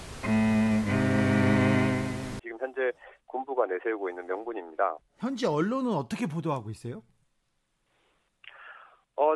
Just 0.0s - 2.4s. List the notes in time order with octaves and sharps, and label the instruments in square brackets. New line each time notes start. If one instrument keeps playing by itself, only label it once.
[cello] A2
G#2 C3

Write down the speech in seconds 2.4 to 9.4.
지금 현재 군부가 내세우고 있는 명분입니다. 현지 언론은 어떻게 보도하고 있어요? 어,